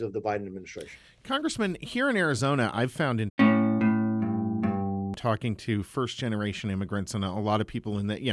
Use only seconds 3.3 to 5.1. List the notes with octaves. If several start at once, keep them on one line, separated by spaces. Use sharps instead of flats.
A2 C#4
A2
G2
G2